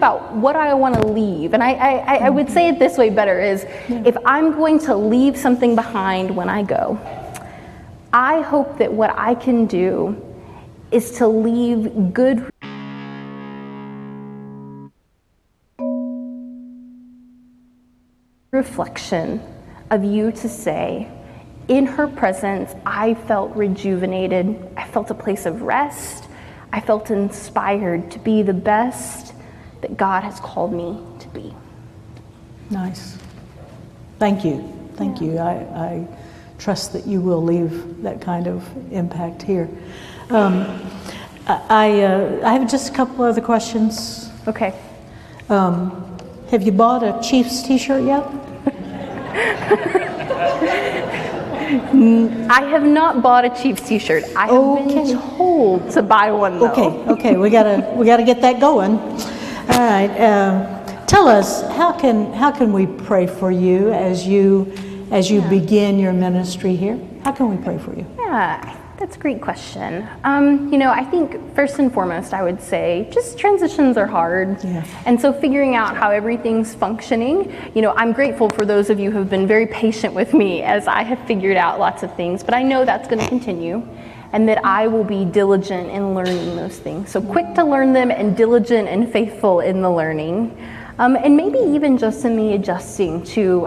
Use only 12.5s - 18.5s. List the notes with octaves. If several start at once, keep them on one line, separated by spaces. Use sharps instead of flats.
C#3 G#3
B3 C#5 D#5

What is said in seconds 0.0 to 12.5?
about what I want to leave, and I, I, I would say it this way better is yeah. if I'm going to leave something behind when I go, I hope that what I can do is to leave good